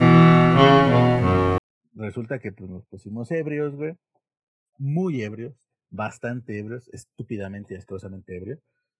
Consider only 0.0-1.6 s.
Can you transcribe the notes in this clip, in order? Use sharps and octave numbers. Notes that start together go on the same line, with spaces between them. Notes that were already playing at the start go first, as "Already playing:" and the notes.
Already playing: B2 E3
C#3
B2
F#2